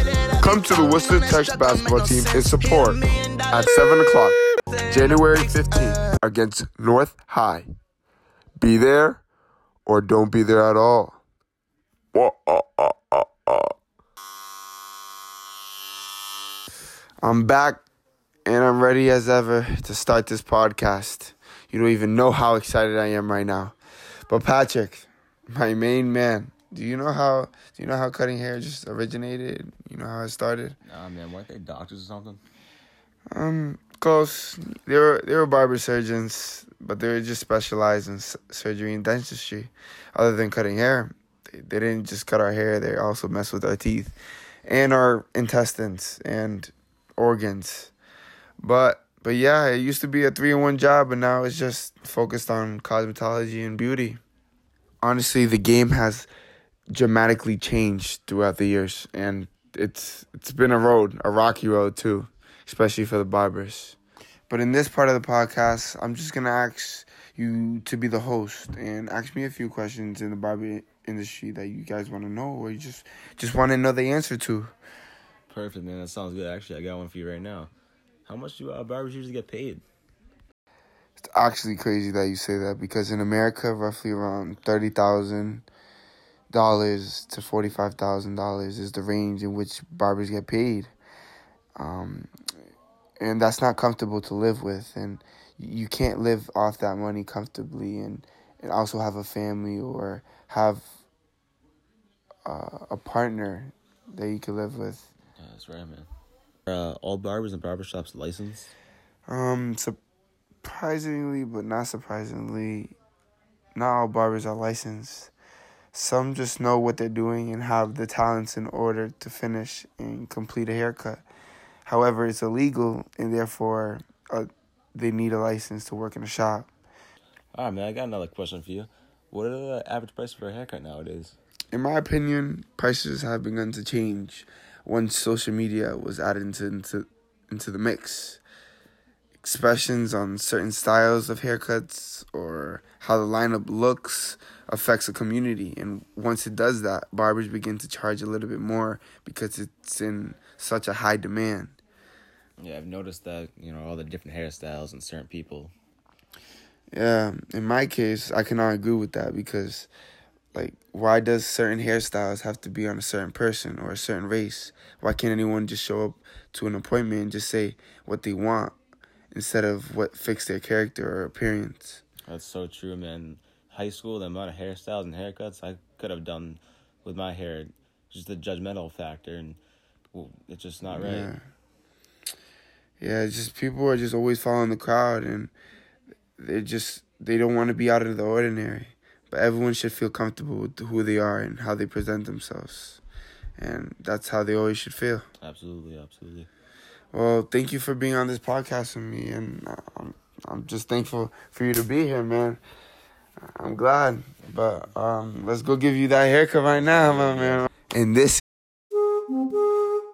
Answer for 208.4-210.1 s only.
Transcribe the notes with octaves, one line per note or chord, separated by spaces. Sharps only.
G#4
C4
G#4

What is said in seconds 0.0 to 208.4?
Come to the Worcester Tech basketball team in support at 7 o'clock, January 15th, against North High. Be there or don't be there at all. I'm back and I'm ready as ever to start this podcast. You don't even know how excited I am right now. But Patrick, my main man, do you know how do you know how cutting hair just originated? You know how it started? nah, man, weren't they doctors or something? Um, close. They were they were barber surgeons, but they were just specialized in s- surgery and dentistry. Other than cutting hair, they, they didn't just cut our hair. They also messed with our teeth, and our intestines and organs. But but yeah, it used to be a three in one job, but now it's just focused on cosmetology and beauty. Honestly, the game has dramatically changed throughout the years, and it's it's been a road, a rocky road too especially for the barbers. But in this part of the podcast, I'm just gonna ask you to be the host and ask me a few questions in the barber industry that you guys want to know, or you just just want to know the answer to. Perfect, man. That sounds good. Actually, I got one for you right now. How much do uh, barbers usually get paid? It's actually crazy that you say that because in America, roughly around thirty thousand dollars to forty five thousand dollars is the range in which barbers get paid. Um, and that's not comfortable to live with, and you can't live off that money comfortably, and and also have a family or have uh, a partner that you can live with. Yeah, that's right, man. Uh, all barbers and barbershops licensed. Um, surprisingly, but not surprisingly, not all barbers are licensed. Some just know what they're doing and have the talents in order to finish and complete a haircut. However, it's illegal, and therefore, uh, they need a license to work in a shop. All right, man. I got another question for you. What are the average price for a haircut nowadays? In my opinion, prices have begun to change once social media was added into into, into the mix. Expressions on certain styles of haircuts or how the lineup looks affects a community, and once it does that, barbers begin to charge a little bit more because it's in such a high demand. Yeah, I've noticed that you know all the different hairstyles and certain people. Yeah, in my case, I cannot agree with that because, like, why does certain hairstyles have to be on a certain person or a certain race? Why can't anyone just show up to an appointment and just say what they want instead of what fits their character or appearance? That's so true, man. High school, the amount of hairstyles and haircuts I could have done with my hair, just the judgmental factor, and well, it's just not right. Yeah. Yeah, it's just people are just always following the crowd and they just they don't want to be out of the ordinary. But everyone should feel comfortable with who they are and how they present themselves. And that's how they always should feel. Absolutely, absolutely. Well, thank you for being on this podcast with me and I'm I'm just thankful for you to be here, man. I'm glad. But um let's go give you that haircut right now, my man. And this